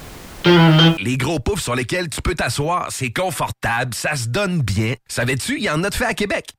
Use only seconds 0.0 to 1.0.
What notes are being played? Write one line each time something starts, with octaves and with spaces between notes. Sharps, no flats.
F3
E3
D#3
E3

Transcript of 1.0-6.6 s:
Les gros poufs sur lesquels tu peux t'asseoir, c'est confortable, ça se donne bien. Savais-tu, il y en a de fait à Québec.